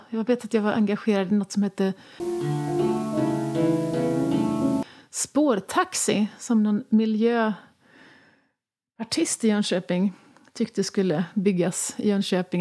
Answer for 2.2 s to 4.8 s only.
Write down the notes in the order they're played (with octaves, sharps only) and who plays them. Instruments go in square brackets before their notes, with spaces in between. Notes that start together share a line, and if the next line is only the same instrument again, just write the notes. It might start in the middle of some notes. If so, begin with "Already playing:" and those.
Already playing: [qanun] F#3 A3 [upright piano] F4
[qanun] D3
[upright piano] F4
[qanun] A3 [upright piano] F#4
[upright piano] D#4
[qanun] C#3 [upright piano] E4
[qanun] E3 [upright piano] D#4
[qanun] C#3 [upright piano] B3
[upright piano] C4
C#4
[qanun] A3 [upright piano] D4
[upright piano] C#4